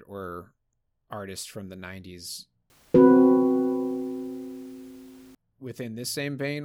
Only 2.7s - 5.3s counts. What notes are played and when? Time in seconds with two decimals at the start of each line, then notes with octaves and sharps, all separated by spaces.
2.94 C4 F#4 B4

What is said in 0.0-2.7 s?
or artist from the 90s